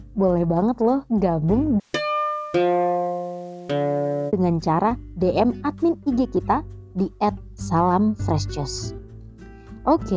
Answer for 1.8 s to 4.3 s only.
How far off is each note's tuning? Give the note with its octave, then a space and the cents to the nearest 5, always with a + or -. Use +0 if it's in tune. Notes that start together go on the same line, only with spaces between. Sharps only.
D5 +40
F3 +20
D3 -35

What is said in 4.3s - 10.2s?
dengan cara DM admin IG kita di @salamfreshjuice. Oke,